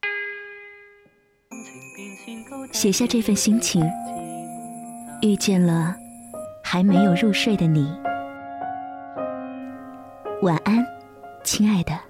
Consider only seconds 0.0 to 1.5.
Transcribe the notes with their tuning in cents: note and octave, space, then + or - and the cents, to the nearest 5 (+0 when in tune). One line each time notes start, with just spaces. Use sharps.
G#4 -30